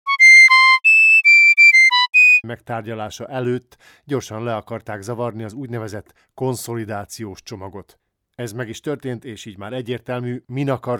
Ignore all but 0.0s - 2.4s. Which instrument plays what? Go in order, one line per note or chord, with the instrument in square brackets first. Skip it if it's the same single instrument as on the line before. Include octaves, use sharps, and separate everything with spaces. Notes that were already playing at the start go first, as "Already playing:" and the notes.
[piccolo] C#6
C7
C6
E7
D7
D7
C7
B5
D#7